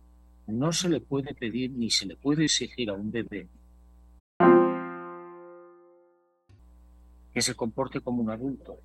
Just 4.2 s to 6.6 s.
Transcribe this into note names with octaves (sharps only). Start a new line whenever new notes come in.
F3 C4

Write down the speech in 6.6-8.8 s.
que se comporte como un adulto.